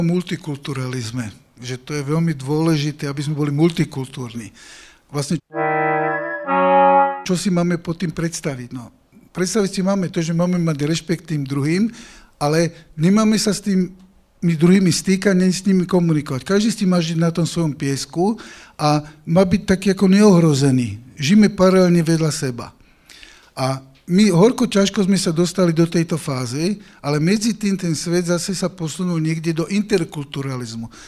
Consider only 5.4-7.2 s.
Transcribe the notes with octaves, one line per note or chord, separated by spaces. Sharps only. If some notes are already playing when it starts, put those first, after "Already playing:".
D#3 E4 D5 G#6
F#3 C#4 G#5 D#6